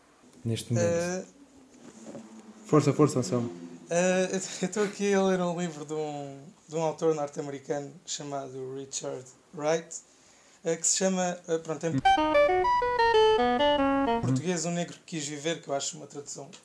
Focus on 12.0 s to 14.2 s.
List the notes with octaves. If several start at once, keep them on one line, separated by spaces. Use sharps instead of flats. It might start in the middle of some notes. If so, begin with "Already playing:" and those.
G5
D#4
D5
F#4
B5
B4
A#4
A4
B3
D4
C#4
A#3